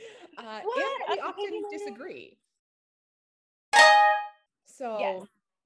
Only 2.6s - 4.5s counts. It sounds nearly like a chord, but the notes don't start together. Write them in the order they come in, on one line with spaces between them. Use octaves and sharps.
G#5 A#5 D#5 D#6